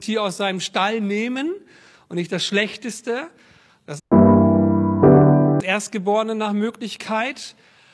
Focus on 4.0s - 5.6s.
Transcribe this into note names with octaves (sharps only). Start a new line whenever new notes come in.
G2 E3 A#3 E4
D3 F#3 B3 E4 G4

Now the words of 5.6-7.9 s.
Erstgeborene nach Möglichkeit.